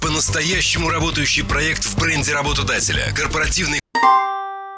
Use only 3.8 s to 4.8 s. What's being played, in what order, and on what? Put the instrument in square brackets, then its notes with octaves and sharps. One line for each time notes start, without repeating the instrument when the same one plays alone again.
[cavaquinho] A#5
G4 C6